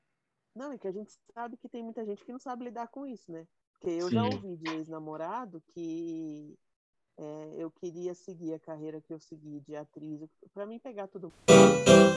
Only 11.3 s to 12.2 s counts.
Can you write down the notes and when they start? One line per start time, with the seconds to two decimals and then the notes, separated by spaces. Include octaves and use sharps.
11.48 C#3 E3 G3 A#3 B4
11.86 E3 G3 C4 C5